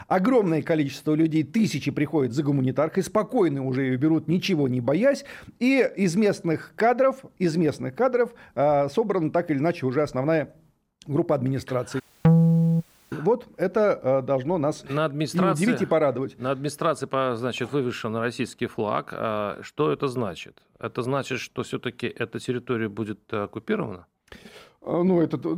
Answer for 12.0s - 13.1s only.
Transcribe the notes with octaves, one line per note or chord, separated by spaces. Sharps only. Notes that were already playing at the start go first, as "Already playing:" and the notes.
E3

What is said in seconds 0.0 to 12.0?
Огромное количество людей, тысячи приходят за гуманитаркой, спокойно уже ее берут, ничего не боясь, и из местных кадров, из местных кадров э, собрана так или иначе уже основная группа администрации.